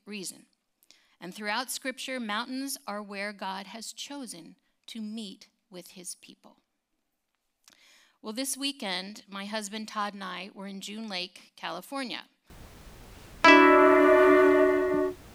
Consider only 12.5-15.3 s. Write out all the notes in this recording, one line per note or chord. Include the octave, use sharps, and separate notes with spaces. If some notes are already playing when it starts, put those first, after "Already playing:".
D4 E4 F#4 D#5 E5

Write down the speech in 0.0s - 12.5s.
reason. And throughout Scripture, mountains are where God has chosen to meet with his people. Well, this weekend, my husband Todd and I were in June Lake, California,